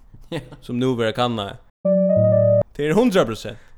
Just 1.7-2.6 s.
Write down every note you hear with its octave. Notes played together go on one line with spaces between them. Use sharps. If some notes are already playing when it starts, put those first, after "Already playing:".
F#3 D5
D#5
A2
D#5
D5